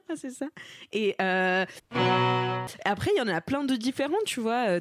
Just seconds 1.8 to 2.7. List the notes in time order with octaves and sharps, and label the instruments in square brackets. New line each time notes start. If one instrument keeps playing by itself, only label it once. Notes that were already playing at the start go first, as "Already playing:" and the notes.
[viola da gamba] B2 F#3